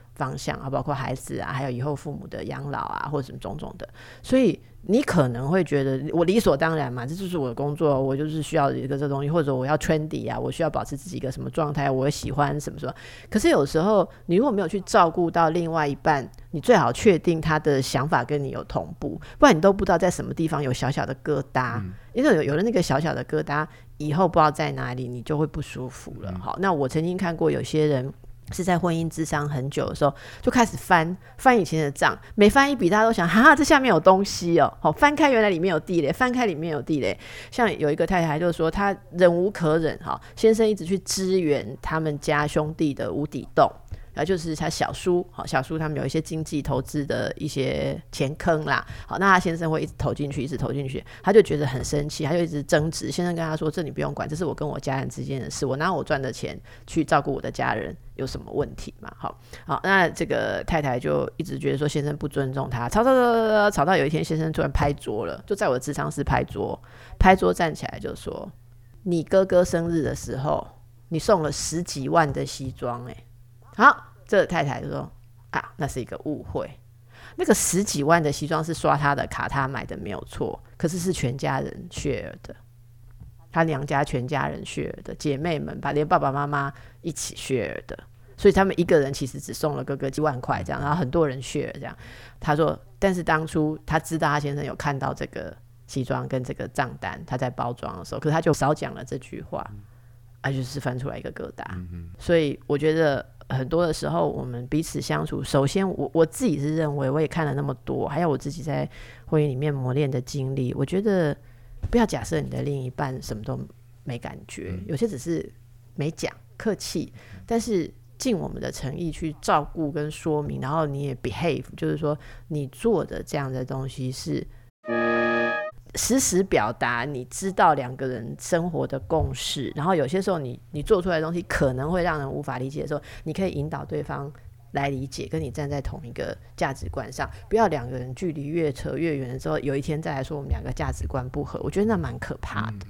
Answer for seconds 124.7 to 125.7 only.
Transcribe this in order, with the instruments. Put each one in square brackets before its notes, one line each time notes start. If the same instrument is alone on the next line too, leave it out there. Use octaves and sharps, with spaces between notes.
[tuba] A#2 [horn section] D#3 D5 G#5 [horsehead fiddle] D#5